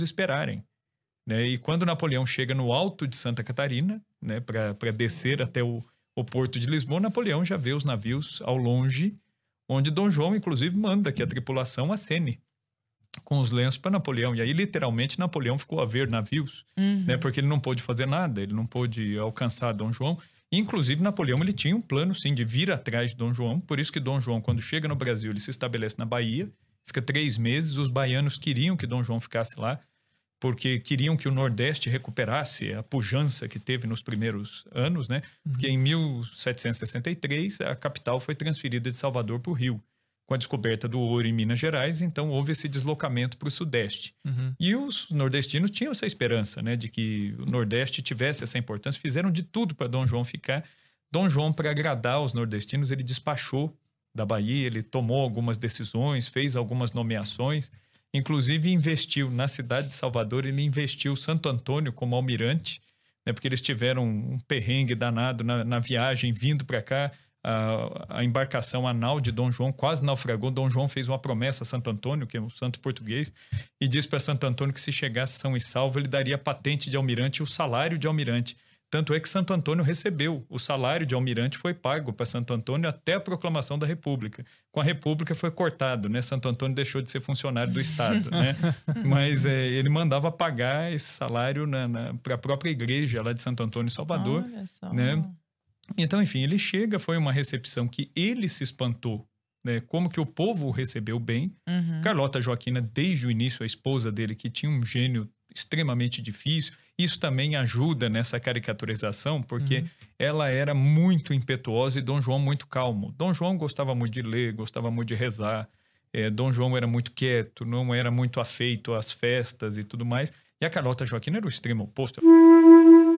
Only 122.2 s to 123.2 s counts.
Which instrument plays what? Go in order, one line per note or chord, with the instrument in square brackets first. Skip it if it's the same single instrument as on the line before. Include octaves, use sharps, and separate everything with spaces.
[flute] E4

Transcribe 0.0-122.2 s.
esperarem. Né? E quando Napoleão chega no alto de Santa Catarina, né, para descer até o, o porto de Lisboa, Napoleão já vê os navios ao longe, onde Dom João, inclusive, manda que a tripulação acene com os lenços para Napoleão. E aí, literalmente, Napoleão ficou a ver navios, uhum. né, porque ele não pôde fazer nada, ele não pôde alcançar Dom João. Inclusive, Napoleão ele tinha um plano, sim, de vir atrás de Dom João. Por isso que Dom João, quando chega no Brasil, ele se estabelece na Bahia, fica três meses. Os baianos queriam que Dom João ficasse lá porque queriam que o Nordeste recuperasse a pujança que teve nos primeiros anos, né? Uhum. Porque em 1763 a capital foi transferida de Salvador para o Rio. Com a descoberta do ouro em Minas Gerais, então houve esse deslocamento para o Sudeste. Uhum. E os nordestinos tinham essa esperança, né, de que o Nordeste tivesse essa importância. Fizeram de tudo para Dom João ficar. Dom João, para agradar os nordestinos, ele despachou da Bahia, ele tomou algumas decisões, fez algumas nomeações. Inclusive investiu na cidade de Salvador, ele investiu Santo Antônio como almirante, né, porque eles tiveram um perrengue danado na, na viagem vindo para cá. A, a, embarcação anal de Dom João quase naufragou. Dom João fez uma promessa a Santo Antônio, que é o santo português, e disse para Santo Antônio que se chegasse são e salvo, ele daria patente de almirante e o salário de almirante. Tanto é que Santo Antônio recebeu. O salário de almirante foi pago para Santo Antônio até a proclamação da República. Com a República foi cortado, né? Santo Antônio deixou de ser funcionário do Estado, né? Mas é, ele mandava pagar esse salário para a própria igreja lá de Santo Antônio, Salvador. Né? Então, enfim, ele chega, foi uma recepção que ele se espantou né, como que o povo o recebeu bem. Uhum. Carlota Joaquina, desde o início, a esposa dele, que tinha um gênio extremamente difícil. Isso também ajuda nessa caricaturização, porque uhum. ela era muito impetuosa e Dom João muito calmo. Dom João gostava muito de ler, gostava muito de rezar. É, Dom João era muito quieto, não era muito afeito às festas e tudo mais. E a Carlota Joaquina era o extremo oposto.